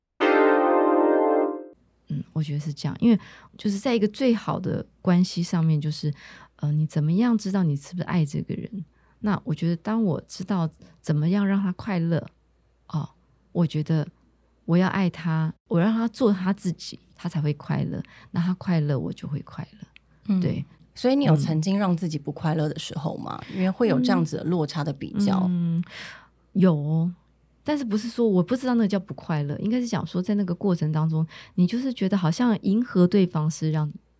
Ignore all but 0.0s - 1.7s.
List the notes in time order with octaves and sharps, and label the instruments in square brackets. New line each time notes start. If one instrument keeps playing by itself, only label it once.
[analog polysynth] D4 D#4 F4 G4 A4 C5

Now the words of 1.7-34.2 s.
嗯，我觉得是这样，因为就是在一个最好的关系上面，就是呃，你怎么样知道你是不是爱这个人？那我觉得，当我知道怎么样让他快乐，哦，我觉得我要爱他，我让他做他自己，他才会快乐。那他快乐，我就会快乐。嗯，对，所以你有嗯曾经让自己不快乐的时候吗？因为会有这样子的落差的比较。嗯，有哦，但是不是说我不知道那个叫不快乐，应该是讲说在那个过程当中，你就是觉得好像迎合对方是让